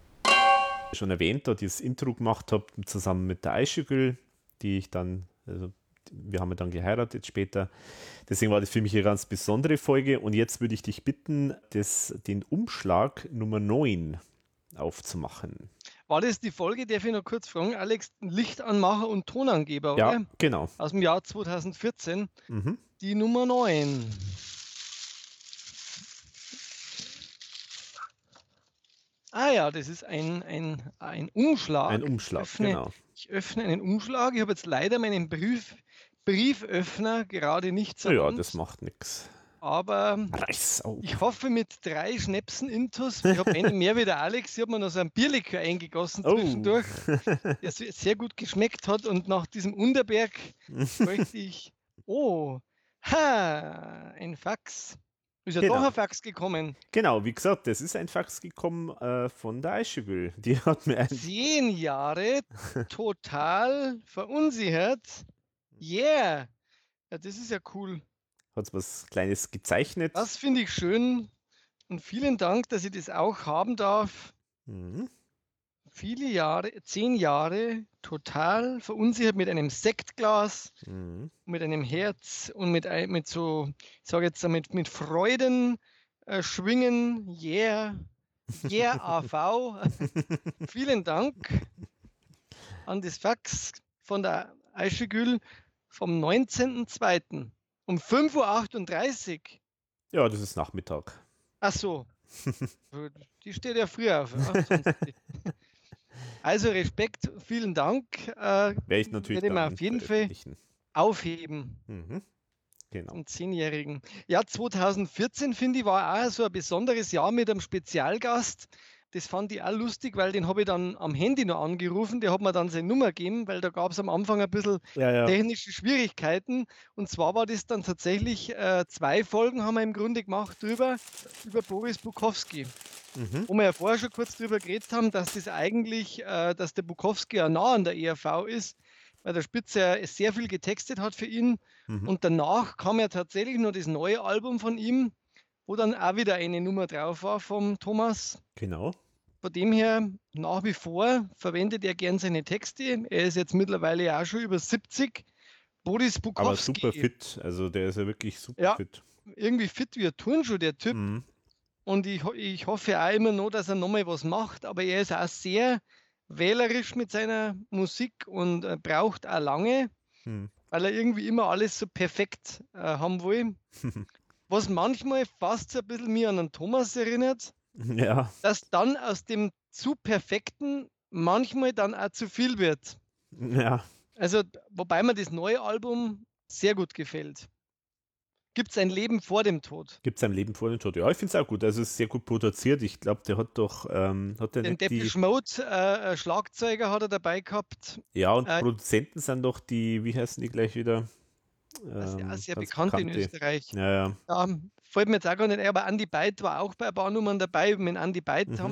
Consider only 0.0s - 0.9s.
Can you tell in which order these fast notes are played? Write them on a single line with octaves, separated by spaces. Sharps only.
C6 C#5 G5